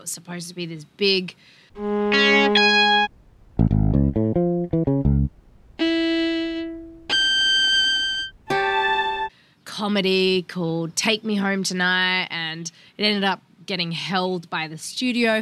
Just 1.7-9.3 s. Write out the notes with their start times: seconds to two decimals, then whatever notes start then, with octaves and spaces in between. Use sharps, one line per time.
1.80 G#3
2.13 C#4
2.57 G#5
3.59 A1
3.71 G#1
3.94 C#2
4.16 A2
4.36 F3
4.73 E3
4.87 C#3
5.05 C#2
5.79 E4
7.10 G6
8.50 G4 C#5 A5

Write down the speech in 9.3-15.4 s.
comedy called Take Me Home Tonight, and it ended up getting held by the studio